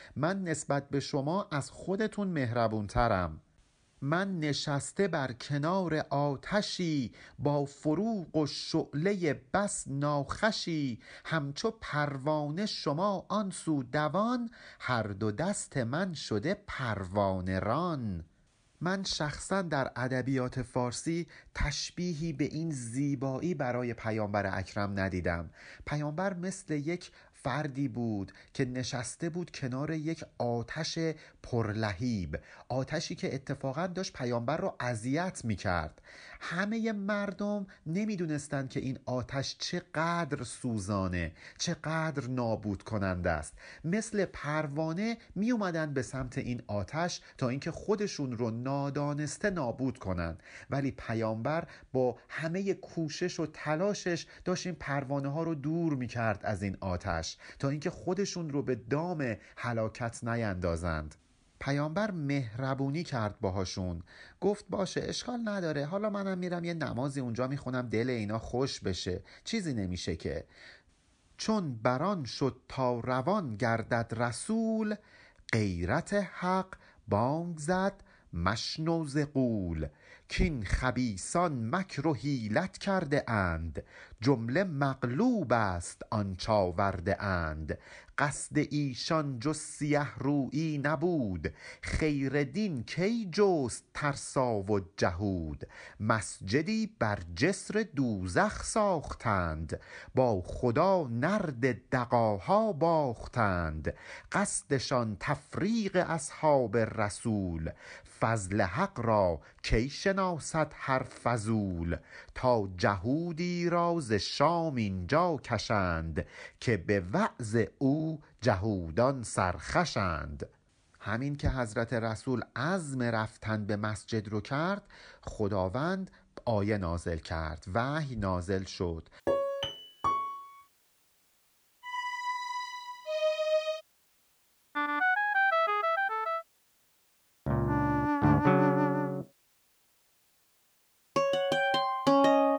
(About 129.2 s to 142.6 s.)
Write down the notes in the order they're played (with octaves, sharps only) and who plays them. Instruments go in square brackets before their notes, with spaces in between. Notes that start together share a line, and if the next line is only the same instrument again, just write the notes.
[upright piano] C#5
F#7
C#6
[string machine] B5
D#5
[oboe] D4
D4
F#5
G#5
G5
E5
G#4
E5
G5
A4
E5
[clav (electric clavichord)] C#2 A#2
[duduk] D4
[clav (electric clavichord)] D2 G#2
C#3 F#3
[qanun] C#5
F#5
G5
C6
C#4
D#5